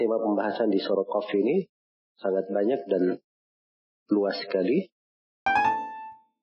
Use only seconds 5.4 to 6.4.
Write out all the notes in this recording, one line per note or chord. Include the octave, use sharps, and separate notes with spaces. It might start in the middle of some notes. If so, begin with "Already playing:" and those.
G5
G#5
A5